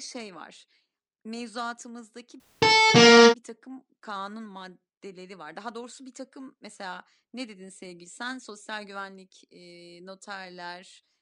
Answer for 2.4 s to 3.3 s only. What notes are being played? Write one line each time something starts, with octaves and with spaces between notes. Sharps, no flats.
A4
A#3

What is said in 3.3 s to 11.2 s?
bir takım kanun maddeleri var. Daha doğrusu bir takım mesela ne dedin sevgili sen? Sosyal güvenlik, e, noterler,